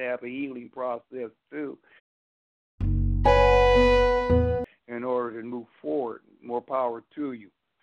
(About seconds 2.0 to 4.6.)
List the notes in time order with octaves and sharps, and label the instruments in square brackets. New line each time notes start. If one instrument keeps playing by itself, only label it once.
[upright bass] F#1 D#4
[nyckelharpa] B4 [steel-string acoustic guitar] C#5 F#5 G#5
[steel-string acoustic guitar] B3
[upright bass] E2 A2 [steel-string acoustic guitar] B3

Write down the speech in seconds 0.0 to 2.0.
have a healing process too,